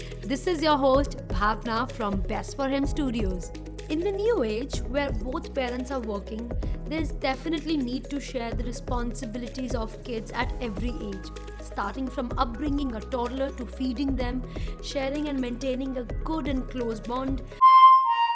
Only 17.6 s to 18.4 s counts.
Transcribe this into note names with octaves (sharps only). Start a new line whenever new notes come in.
C6
A#5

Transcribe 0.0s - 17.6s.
This is your host, Bhavna from Best for Him Studios. In the new age where both parents are working, there's definitely need to share the responsibilities of kids at every age, starting from upbringing a toddler to feeding them, sharing and maintaining a good and close bond